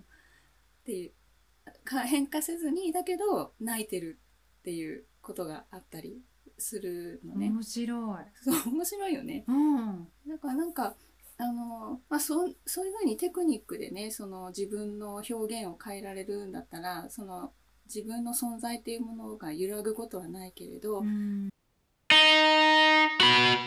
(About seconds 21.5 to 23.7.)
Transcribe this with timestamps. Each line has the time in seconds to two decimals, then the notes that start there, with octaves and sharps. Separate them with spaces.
22.11 D#4
23.21 F#4 B5